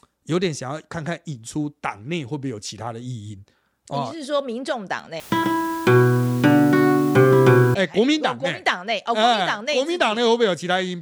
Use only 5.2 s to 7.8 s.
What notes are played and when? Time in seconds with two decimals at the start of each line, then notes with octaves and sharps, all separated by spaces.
5.32 E4
5.46 E4
5.87 B2
6.44 D3
6.73 F#4
7.15 C3
7.32 E4
7.46 B2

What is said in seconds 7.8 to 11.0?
哎，国民党内，国民党内哦，国民党内，国民党内会不会有其他原因？